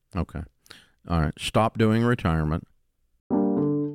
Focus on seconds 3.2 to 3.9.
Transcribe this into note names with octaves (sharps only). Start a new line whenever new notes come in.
G3 A#3 D4
D3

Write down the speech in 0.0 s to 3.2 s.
Okay. All right. Stop doing retirement